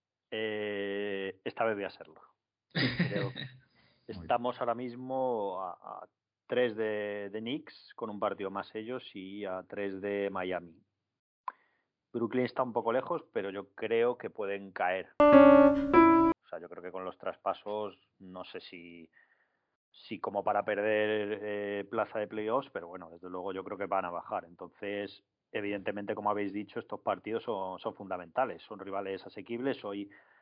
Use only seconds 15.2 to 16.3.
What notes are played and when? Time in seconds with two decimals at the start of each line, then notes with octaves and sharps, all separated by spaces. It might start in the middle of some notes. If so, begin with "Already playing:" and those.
Already playing: D4
15.33 C#4
15.94 E4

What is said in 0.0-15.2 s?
eh, esta vez voy a serlo. estamos ahora mismo a 3 de, de Knicks con un partido más ellos y a 3 de Miami. Brooklyn está un poco lejos, pero yo creo que pueden caer.